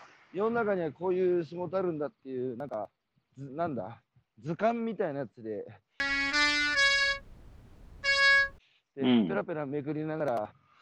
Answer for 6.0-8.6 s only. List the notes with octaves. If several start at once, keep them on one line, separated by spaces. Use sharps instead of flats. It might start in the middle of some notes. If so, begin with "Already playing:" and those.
Already playing: C#4
D4
C#5
C#5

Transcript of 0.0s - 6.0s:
世の中にはこういう仕事あるんだっていうなんかずなんだ図鑑みたいなやつで